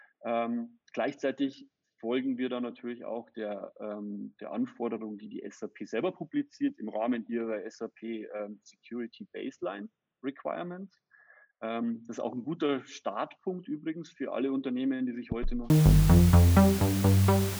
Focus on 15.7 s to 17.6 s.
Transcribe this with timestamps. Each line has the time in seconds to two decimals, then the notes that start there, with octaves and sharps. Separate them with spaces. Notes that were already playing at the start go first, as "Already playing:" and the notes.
Already playing: D#3
15.86 G1
16.09 F2
16.33 F2
16.57 G3
16.81 G2
17.04 G2
17.28 G3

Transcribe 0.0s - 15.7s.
Ähm, gleichzeitig folgen wir dann natürlich auch der, ähm, der Anforderung, die die SAP selber publiziert im Rahmen ihrer SAP ähm, Security Baseline Requirements. Ähm, das ist auch ein guter Startpunkt übrigens für alle Unternehmen, die sich heute noch